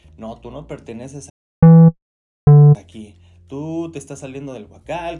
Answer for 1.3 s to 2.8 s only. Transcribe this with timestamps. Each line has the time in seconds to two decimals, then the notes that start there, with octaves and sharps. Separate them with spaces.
1.63 E3
2.47 D3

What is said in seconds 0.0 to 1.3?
no, tú no perteneces